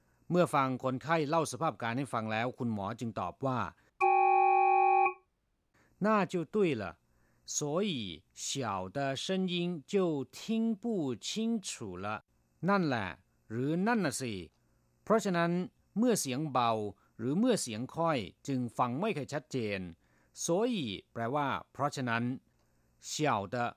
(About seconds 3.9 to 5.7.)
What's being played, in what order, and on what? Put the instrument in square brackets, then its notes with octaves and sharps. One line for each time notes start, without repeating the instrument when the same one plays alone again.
[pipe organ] F#4 G5 G#5